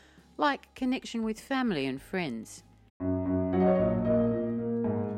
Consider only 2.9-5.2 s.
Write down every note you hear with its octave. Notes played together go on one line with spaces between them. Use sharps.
F#2
F#2
F#3 F#5
D#5
C#5
A#1 D#5
A#3 D#5
A#2
A#3
G#2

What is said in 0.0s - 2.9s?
like connection with family and friends,